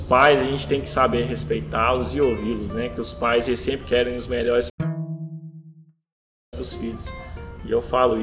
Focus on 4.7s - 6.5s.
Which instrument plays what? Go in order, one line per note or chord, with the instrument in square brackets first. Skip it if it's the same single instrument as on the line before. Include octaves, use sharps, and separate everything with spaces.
[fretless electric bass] D#3 E3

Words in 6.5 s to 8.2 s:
para os filhos. E eu falo